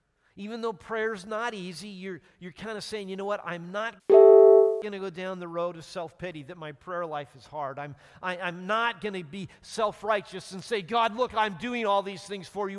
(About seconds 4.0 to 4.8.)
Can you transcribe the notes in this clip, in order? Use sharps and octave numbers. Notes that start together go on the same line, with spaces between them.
G4 A4 E5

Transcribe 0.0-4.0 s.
even though prayer's not easy, you're, you're kind of saying, you know what, I'm not